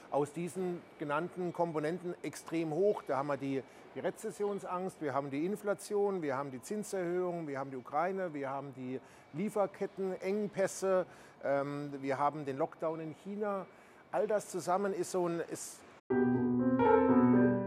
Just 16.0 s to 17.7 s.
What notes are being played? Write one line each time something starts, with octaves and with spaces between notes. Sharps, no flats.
B2 G4
B2
C4
A#4
C4 A4
B2
G3